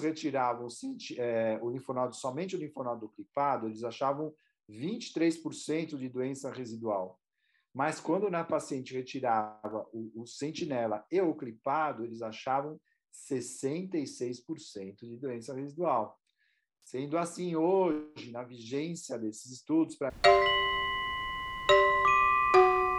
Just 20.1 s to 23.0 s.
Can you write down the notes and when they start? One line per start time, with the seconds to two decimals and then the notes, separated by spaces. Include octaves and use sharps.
20.24 G4 D5 F5 C6 C7
20.42 B6 F#7
21.69 G4 D5 C6 B6
22.05 D6 D#7
22.54 F#4 F#5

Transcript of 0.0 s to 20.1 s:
retiravam é, o linfonodo, somente o linfonodo clipado, eles achavam 23% de doença residual. Mas quando na paciente retirava o, o sentinela e o clipado, eles achavam 66% de doença residual. Sendo assim, hoje, na vigência desses estudos, para